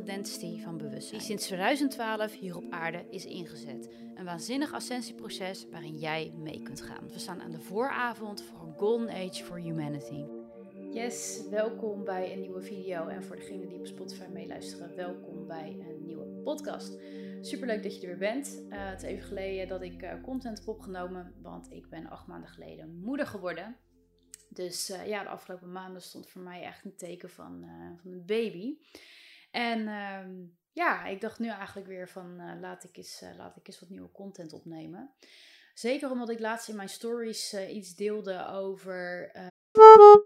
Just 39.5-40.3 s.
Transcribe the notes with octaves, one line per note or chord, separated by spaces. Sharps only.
A4
G#4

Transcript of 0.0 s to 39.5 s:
density van bewustzijn. Die sinds 2012 hier op aarde is ingezet. Een waanzinnig ascensieproces waarin jij mee kunt gaan. We staan aan de vooravond voor een Golden Age for Humanity. Yes, welkom bij een nieuwe video. En voor degenen die op Spotify meeluisteren, welkom bij een nieuwe podcast. Superleuk dat je er weer bent. Uh, het is even geleden dat ik uh, content heb opgenomen, want ik ben acht maanden geleden moeder geworden. Dus uh, ja, de afgelopen maanden stond voor mij echt een teken van, van een baby. En ehm, ja, ik dacht nu eigenlijk weer van laat, ik eens, laat ik eens wat nieuwe content opnemen. Zeker omdat ik laatst in mijn stories uh, iets deelde over